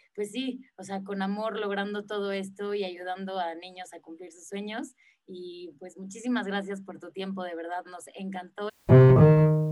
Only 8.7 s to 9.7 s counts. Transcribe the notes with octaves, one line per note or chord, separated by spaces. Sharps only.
C3
D#3